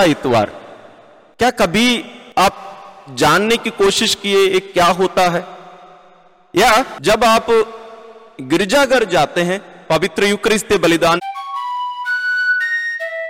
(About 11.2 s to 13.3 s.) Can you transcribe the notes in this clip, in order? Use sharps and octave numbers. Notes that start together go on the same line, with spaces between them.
G5
C#6
B5
F#6
A#6
E5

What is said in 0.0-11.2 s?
इतवार। क्या कभी आप जानने की कोशिश किए एक क्या होता है? या जब आप गिरजाघर जाते हैं, पवित्र युक्रिस्त बलिदान